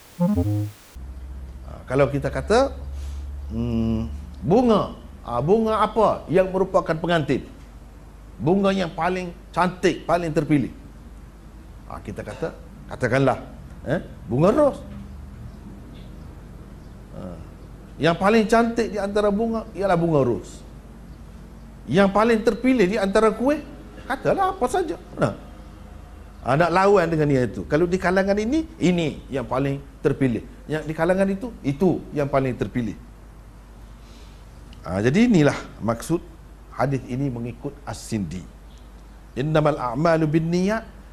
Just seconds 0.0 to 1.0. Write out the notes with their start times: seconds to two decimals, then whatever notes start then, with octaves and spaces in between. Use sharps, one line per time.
0.20 F3
0.28 G#3
0.36 F2
0.44 G#2